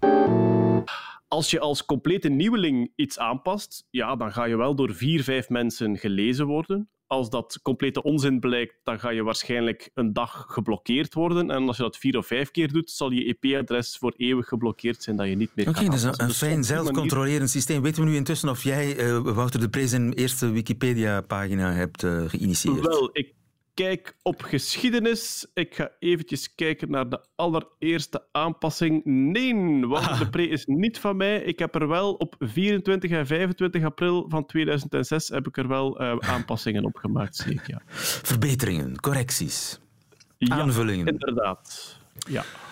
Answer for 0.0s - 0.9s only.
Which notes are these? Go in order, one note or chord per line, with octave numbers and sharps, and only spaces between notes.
A3 C#4 D4 G4 G#4 G5
A#2 F#3 E4 A4